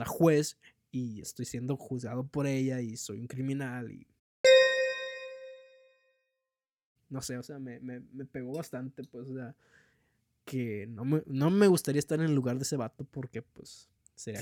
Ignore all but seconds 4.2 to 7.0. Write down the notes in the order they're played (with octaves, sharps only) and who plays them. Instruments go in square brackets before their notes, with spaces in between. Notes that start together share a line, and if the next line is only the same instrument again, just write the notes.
[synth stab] C5 A#6 D#7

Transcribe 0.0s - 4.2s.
la juez. Y estoy siendo juzgado por ella. Y soy un criminal. Y